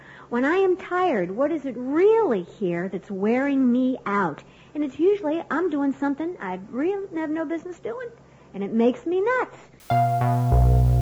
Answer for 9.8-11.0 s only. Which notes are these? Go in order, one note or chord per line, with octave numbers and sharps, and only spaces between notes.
B2 F5
B2
B1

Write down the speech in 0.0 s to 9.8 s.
When I am tired, what is it really here that's wearing me out? And it's usually I'm doing something I really have no business doing. And it makes me nuts.